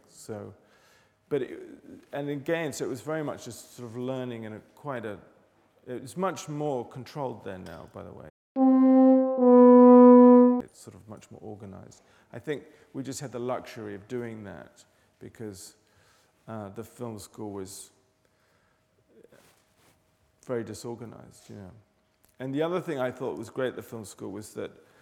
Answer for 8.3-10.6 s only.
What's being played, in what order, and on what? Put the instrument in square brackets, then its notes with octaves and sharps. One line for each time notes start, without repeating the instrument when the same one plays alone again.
[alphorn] C4
B3